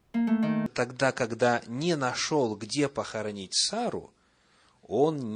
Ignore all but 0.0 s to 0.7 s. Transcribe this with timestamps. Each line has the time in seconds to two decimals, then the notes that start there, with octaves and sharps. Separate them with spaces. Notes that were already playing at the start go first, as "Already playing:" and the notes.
0.14 A#3
0.27 A3
0.42 D#3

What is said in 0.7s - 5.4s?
тогда, когда не нашел, где похоронить Сару, он